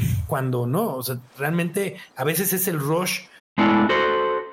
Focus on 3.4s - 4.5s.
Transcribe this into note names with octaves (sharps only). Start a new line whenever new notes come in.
G#3 A3 B3 D4 E4
F#4 A4 C5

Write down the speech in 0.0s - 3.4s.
Cuando no, o sea, realmente a veces es el rush,